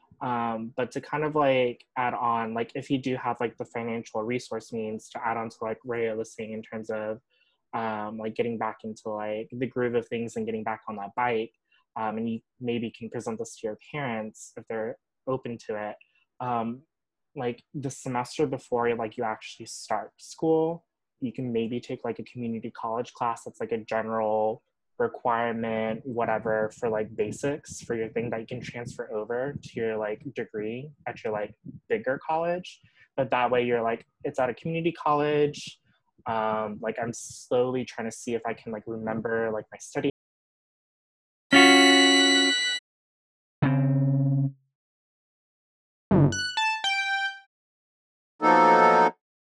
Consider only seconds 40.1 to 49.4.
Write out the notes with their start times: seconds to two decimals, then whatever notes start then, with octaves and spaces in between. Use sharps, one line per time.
41.53 C#4 F4 F#4 F#6 B6
43.62 C#3 C4
46.11 G1
46.32 F#6
46.57 A5
46.84 G5
48.42 F3 F#3 A#3 B3 D#4 A4